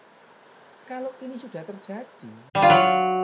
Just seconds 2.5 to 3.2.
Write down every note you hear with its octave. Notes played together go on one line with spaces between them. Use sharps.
G3
F4
F#3